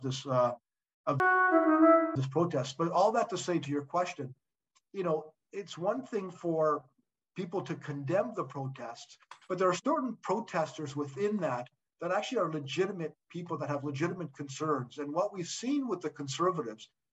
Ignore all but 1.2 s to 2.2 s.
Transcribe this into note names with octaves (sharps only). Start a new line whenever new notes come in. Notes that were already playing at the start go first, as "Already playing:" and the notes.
Already playing: F#4
E4
E4
D#4
E4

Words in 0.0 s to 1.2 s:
this uh, of